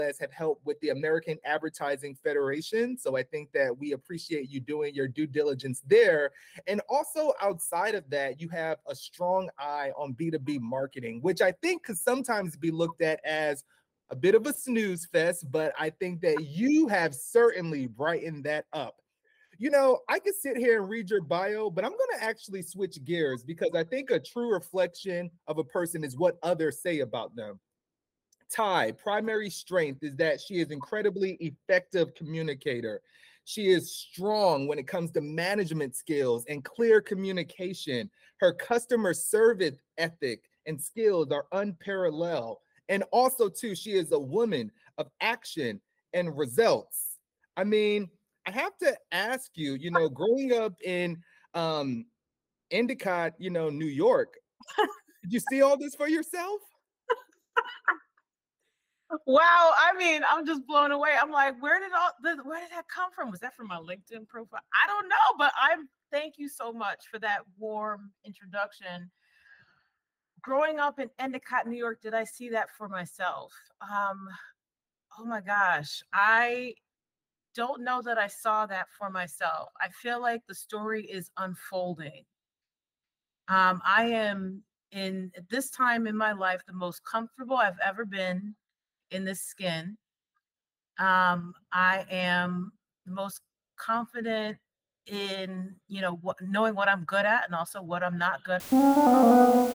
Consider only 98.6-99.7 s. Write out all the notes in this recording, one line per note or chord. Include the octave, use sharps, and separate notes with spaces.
C4
C#4
D4
B3
C4
A#3
B3
B3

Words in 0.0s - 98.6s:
as have helped with the American Advertising Federation. So I think that we appreciate you doing your due diligence there. And also outside of that, you have a strong eye on B2B marketing, which I think could sometimes be looked at as a bit of a snooze fest, but I think that you have certainly brightened that up you know, I could sit here and read your bio, but I'm going to actually switch gears because I think a true reflection of a person is what others say about them. Ty, primary strength is that she is incredibly effective communicator. She is strong when it comes to management skills and clear communication. Her customer service ethic and skills are unparalleled. And also, too, she is a woman of action and results. I mean, I have to ask you, you know, growing up in um Endicott, you know, New York, did you see all this for yourself? wow, I mean, I'm just blown away. I'm like, where did all the where did that come from? Was that from my LinkedIn profile? I don't know, but I'm thank you so much for that warm introduction. Growing up in Endicott, New York, did I see that for myself? Um, oh my gosh, I don't know that I saw that for myself. I feel like the story is unfolding. Um, I am in at this time in my life the most comfortable I've ever been in this skin. Um, I am the most confident in you know what knowing what I'm good at and also what I'm not good